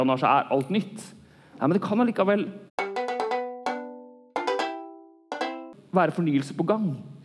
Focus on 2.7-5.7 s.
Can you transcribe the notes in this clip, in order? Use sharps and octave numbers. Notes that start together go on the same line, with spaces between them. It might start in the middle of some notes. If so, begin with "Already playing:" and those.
G3
B3
B3
A3
B3
B3 D4
D4 F4
G4 B4
E4 G4
D4
C4 E4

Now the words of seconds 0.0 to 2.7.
januar, så er alt nytt. Nei, men det kan allikevel